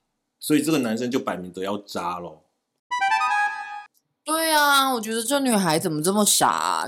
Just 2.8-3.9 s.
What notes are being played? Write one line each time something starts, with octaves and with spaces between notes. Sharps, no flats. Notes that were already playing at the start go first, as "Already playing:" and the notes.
B5
G5
A5
D#6
G#5